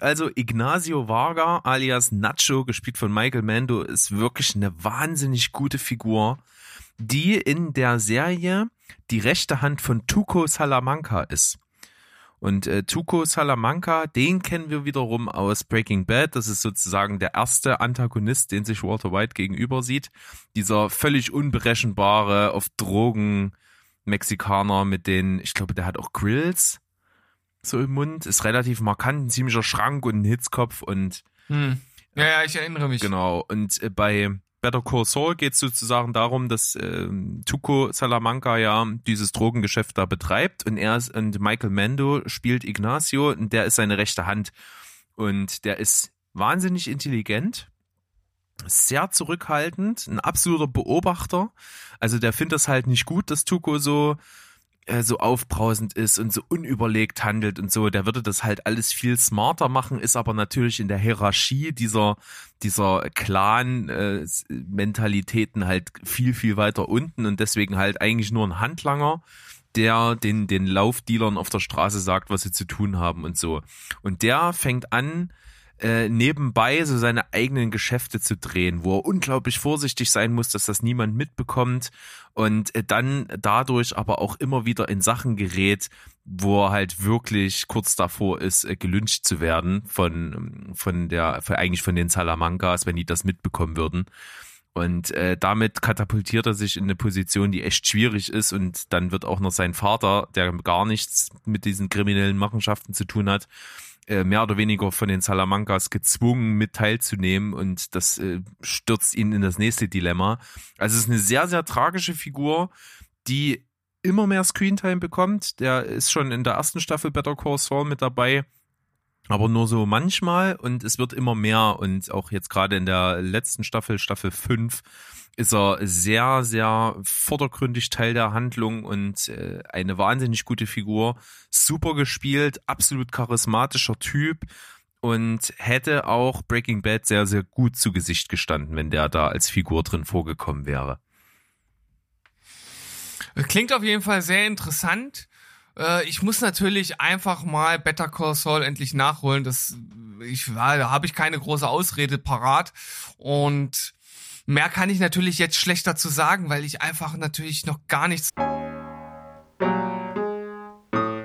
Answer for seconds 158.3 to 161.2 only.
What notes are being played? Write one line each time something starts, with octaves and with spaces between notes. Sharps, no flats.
D#2 C#4 G#5
A#2 F#3 G3
G#3
A2 D#6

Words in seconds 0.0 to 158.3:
Also Ignacio Varga alias Nacho, gespielt von Michael Mando, ist wirklich eine wahnsinnig gute Figur, die in der Serie die rechte Hand von Tuco Salamanca ist. Und äh, Tuco Salamanca, den kennen wir wiederum aus Breaking Bad. Das ist sozusagen der erste Antagonist, den sich Walter White gegenüber sieht. Dieser völlig unberechenbare, auf Drogen Mexikaner mit den, ich glaube, der hat auch Grills so im Mund, ist relativ markant, ein ziemlicher Schrank und ein Hitzkopf und Hm. Ja, ja, ich erinnere mich. genau. Und äh, bei Better Call Saul geht es sozusagen darum, dass ähm, Tuco Salamanca ja dieses Drogengeschäft da betreibt und er ist, und Michael Mando spielt Ignacio und der ist seine rechte Hand und der ist wahnsinnig intelligent, sehr zurückhaltend, ein absoluter Beobachter. Also der findet das halt nicht gut, dass Tuco so äh, so aufbrausend ist und so unüberlegt handelt und so, der würde das halt alles viel smarter machen, ist aber natürlich in der Hierarchie dieser dieser Clan äh, halt viel viel weiter unten und deswegen halt eigentlich nur ein Handlanger, der den den Laufdealern auf der Straße sagt, was sie zu tun haben und so. Und der fängt an äh, nebenbei so seine eigenen Geschäfte zu drehen, wo er unglaublich vorsichtig sein muss, dass das niemand mitbekommt und äh, dann dadurch aber auch immer wieder in Sachen gerät, wo er halt wirklich kurz davor ist, äh, gelünscht zu werden von von der von, eigentlich von den Salamancas, wenn die das mitbekommen würden. Und äh, damit katapultiert er sich in eine Position, die echt schwierig ist. Und dann wird auch noch sein Vater, der gar nichts mit diesen kriminellen Machenschaften zu tun hat, mehr oder weniger von den Salamancas gezwungen mit teilzunehmen und das äh, stürzt ihn in das nächste Dilemma. Also es ist eine sehr, sehr tragische Figur, die immer mehr Screentime bekommt. Der ist schon in der ersten Staffel Better Call Saul mit dabei, aber nur so manchmal und es wird immer mehr und auch jetzt gerade in der letzten Staffel, Staffel 5, ist er sehr, sehr vordergründig Teil der Handlung und äh, eine wahnsinnig gute Figur. Super gespielt, absolut charismatischer Typ und hätte auch Breaking Bad sehr, sehr gut zu Gesicht gestanden, wenn der da als Figur drin vorgekommen wäre. Klingt auf jeden Fall sehr interessant. Äh, ich muss natürlich einfach mal Better Call Saul endlich nachholen. Das, ich da habe ich keine große Ausrede parat und mehr kann ich natürlich jetzt schlechter zu sagen, weil ich einfach natürlich noch gar nichts